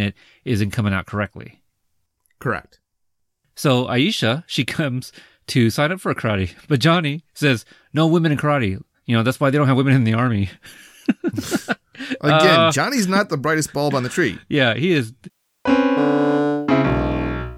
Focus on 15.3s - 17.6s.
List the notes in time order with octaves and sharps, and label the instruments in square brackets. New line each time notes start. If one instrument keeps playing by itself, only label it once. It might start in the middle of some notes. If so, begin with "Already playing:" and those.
[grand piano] C4 C#4 B4
[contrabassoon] D3
[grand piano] C#3 C4 E4
[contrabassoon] E1 [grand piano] B1